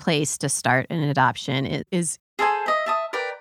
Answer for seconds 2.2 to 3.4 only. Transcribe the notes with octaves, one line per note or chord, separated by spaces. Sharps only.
G#4 A4 C5 G#5
D#5 E5
E5 A5 D#6
A#4 B4 D5 G5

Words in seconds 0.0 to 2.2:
place to start an adoption It is